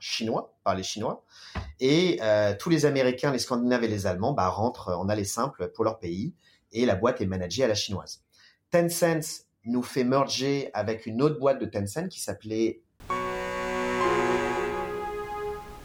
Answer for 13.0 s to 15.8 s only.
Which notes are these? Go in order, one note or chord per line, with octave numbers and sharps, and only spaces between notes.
B2 F#3 C#6
F4 G#4 C6